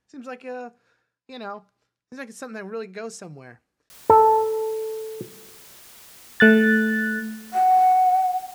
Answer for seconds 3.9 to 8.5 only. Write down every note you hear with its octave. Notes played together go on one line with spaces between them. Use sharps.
A4
A3 F#6 A6
F#5